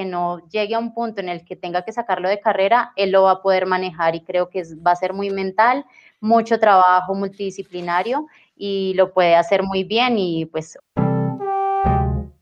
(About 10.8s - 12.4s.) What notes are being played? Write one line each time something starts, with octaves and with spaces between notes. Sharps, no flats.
C3 E3 G3 C4 A4
G4
D2 C3 F3 G#3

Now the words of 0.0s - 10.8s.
no llegue a un punto en el que tenga que sacarlo de carrera, él lo va a poder manejar y creo que va a ser muy mental, mucho trabajo multidisciplinario y lo puede hacer muy bien y pues